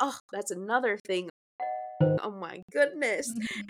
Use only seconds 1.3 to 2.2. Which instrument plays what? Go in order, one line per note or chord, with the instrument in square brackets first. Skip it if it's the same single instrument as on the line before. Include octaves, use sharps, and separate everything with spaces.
[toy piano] D#5 F#5
[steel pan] D#3 [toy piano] C5